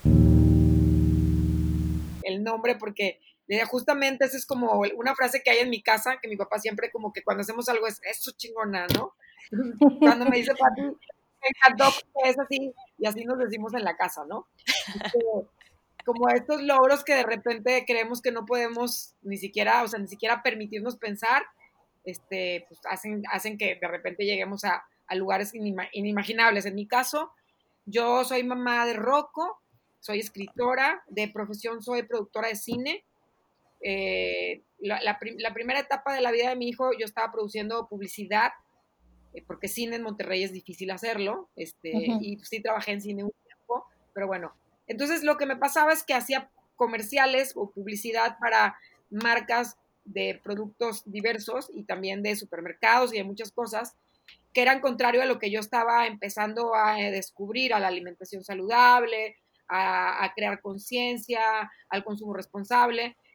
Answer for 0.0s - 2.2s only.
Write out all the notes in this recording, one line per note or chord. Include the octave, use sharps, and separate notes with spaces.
A#1 D#2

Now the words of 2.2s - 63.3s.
el nombre porque justamente esa es como una frase que hay en mi casa, que mi papá siempre como que cuando hacemos algo es, eso chingona, ¿no? Cuando me dice encantó, es así, y así nos decimos en la casa, ¿no? Este, como estos logros que de repente creemos que no podemos ni siquiera, o sea, ni siquiera permitirnos pensar, este, pues hacen, hacen que de repente lleguemos a, lugares inimaginables. En mi caso, yo soy mamá de Rocco, soy escritora, de profesión soy productora de cine. Eh, la, primera etapa de la vida de mi hijo yo estaba produciendo publicidad, eh, porque cine en Monterrey es difícil hacerlo, este, y sí trabajé en cine un tiempo, pero bueno, entonces lo que me pasaba es que hacía comerciales o publicidad para marcas de productos diversos y también de supermercados y de muchas cosas que eran contrario a lo que yo estaba empezando a eh, descubrir, a la alimentación saludable, a, crear conciencia, al consumo responsable.